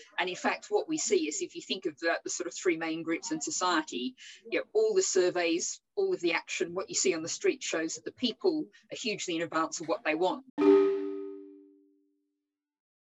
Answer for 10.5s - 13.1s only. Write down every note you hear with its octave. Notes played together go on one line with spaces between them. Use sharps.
D4 G4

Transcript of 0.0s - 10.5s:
And in fact, what we see is, if you think of the, the sort of three main groups in society, you know, all the surveys all of the action, what you see on the street shows that the people are hugely in advance of what they want.